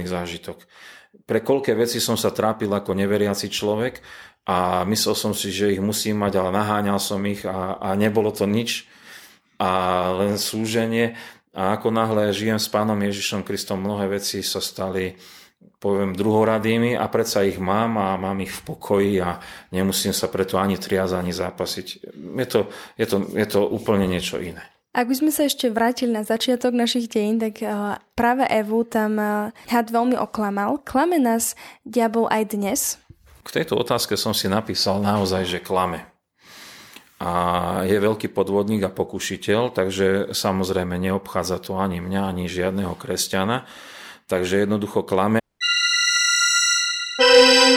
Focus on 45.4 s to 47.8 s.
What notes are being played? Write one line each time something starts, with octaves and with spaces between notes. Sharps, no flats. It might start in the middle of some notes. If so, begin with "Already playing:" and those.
F6 B6
C4 B4 B5 G6 E7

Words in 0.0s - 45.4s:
zážitok. Pre koľké veci som sa trápil ako neveriaci človek a myslel som si, že ich musím mať, ale naháňal som ich a, a nebolo to nič a len súženie. A ako náhle žijem s pánom Ježišom Kristom, mnohé veci sa stali poviem druhoradými a predsa ich mám a mám ich v pokoji a nemusím sa preto ani triazať, ani zápasiť. Je to, je to, je to úplne niečo iné. Ak by sme sa ešte vrátili na začiatok našich dejín, tak uh, práve Evu tam uh, had veľmi oklamal. Klame nás diabol aj dnes? K tejto otázke som si napísal naozaj, že klame. A je veľký podvodník a pokušiteľ, takže samozrejme neobchádza to ani mňa, ani žiadneho kresťana. Takže jednoducho klame